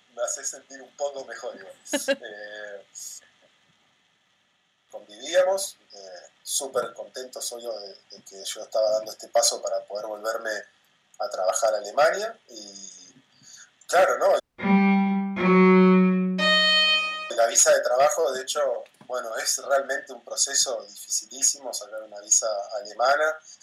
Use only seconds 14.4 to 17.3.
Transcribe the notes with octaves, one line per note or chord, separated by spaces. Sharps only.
G3
F#3
D#5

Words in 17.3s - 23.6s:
Y la visa de trabajo, de hecho, bueno, es realmente un proceso dificilísimo sacar una visa alemana,